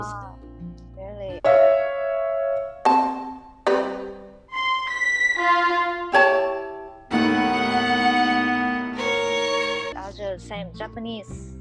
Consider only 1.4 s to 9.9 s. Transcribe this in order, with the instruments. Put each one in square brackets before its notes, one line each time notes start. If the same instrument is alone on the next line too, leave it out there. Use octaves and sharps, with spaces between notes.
[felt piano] C#5 E5 F5
[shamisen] C4 A5
G3 C4 B4
[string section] C6
B6
F4
[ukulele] E4 G4 C#5 A5
[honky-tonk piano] D#2 A2 D#3 [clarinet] B3 [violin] F#5
[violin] A#4 C#5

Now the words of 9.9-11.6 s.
Uh, just same Japanese.